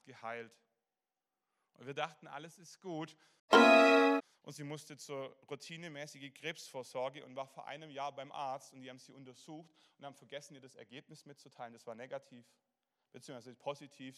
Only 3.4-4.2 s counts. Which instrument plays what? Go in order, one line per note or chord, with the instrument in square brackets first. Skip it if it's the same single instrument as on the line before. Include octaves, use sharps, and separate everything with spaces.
[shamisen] A#3 B3 F4 [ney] C#4 [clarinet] A#4 [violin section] E5 D#6